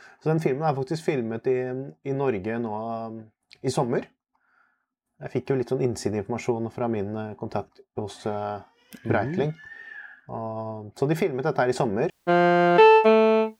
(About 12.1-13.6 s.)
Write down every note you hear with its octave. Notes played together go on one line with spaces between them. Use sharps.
F3
A4
A3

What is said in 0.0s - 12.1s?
Så den filmen er faktisk filmet i, i Norge nå i sommer. Jeg fikk jo litt sånn innsideinformasjon fra min uh, kontakt hos uh, Breitling. Mm. Og, så de filmet dette her i sommer.